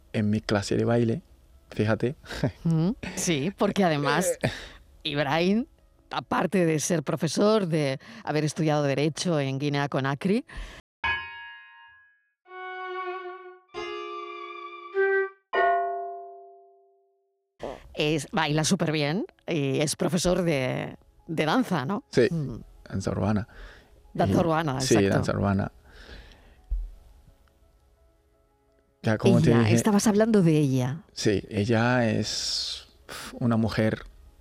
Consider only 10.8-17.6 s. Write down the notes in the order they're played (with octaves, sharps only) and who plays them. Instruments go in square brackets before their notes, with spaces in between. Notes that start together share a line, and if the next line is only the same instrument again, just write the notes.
[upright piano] A#5 C6 G#6 C#7 D#7 F#7
[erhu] F#4
[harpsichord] F4 G#4 [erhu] D6
[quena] G4
[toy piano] G4 C5 E5 F5 A5 C6